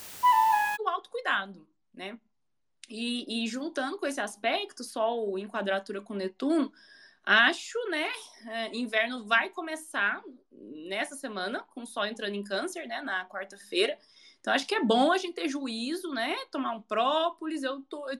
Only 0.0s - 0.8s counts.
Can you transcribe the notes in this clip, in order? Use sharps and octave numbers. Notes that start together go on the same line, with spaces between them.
B5
A5
G#5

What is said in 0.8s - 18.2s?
o autocuidado, né? E, e juntando com esse aspecto, Sol em quadratura com Netuno, acho, né? É, inverno vai começar nessa semana, com o Sol entrando em Câncer, né? Na quarta-feira. Então, acho que é bom a gente ter juízo, né? Tomar um própolis. Eu, tô, eu